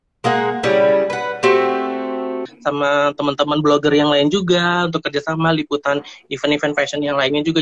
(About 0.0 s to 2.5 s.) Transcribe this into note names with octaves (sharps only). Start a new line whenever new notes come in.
G#3 A#3 G#4 F#5
C#3 G3 C#4 E4
B4 F#5
A3 C4 F#4 G4